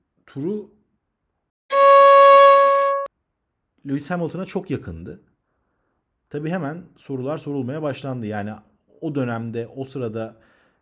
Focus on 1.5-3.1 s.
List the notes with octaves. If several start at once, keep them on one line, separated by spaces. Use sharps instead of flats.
C#5